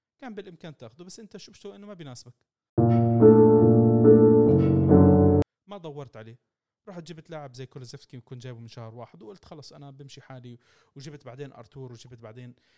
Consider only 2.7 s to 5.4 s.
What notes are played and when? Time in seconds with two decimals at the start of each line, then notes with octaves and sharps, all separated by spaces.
2.78 A#2
3.20 A3 D4 A4
3.62 A#2
4.04 A3 D4 A4
4.46 F#1
4.89 F#2 D3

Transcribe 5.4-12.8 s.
ما دورت عليه. رحت جبت لاعب زي كولوزيفسكي كنت جايبه من شهر واحد وقلت خلص أنا بمشي حالي وجبت بعدين أرتور وجبت بعدين